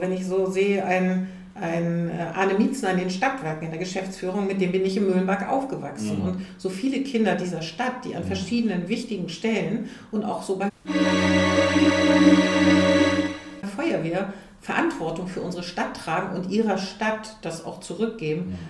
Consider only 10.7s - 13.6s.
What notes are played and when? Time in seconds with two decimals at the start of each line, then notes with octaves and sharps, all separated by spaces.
10.84 F#2 D4 D#4 C#5 B6